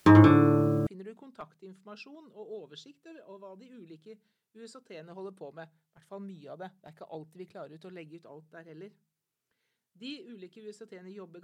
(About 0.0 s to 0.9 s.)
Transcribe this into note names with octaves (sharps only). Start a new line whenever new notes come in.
G#2
A2
D3